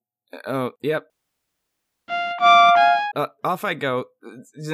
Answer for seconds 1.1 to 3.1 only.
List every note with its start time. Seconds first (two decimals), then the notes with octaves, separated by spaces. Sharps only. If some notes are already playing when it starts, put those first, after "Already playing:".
2.09 F5
2.41 F5 D6
2.78 G#5